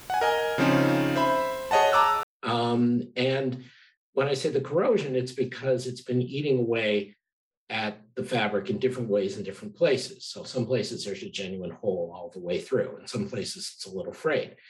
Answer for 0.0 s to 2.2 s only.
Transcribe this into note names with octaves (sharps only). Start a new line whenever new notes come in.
F#5 G#5
A#4 D#5 G#5
C#3 F3 C4 C#4 D#4
C5 E5 B5
G#4 C#5 D#5 F#5 A5
A5 A#5 D6 E6 F#6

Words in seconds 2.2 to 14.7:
Um, and when I say the corrosion, it's because it's been eating away at the fabric in different ways in different places. So some places there's a genuine hole all the way through. In some places it's a little frayed.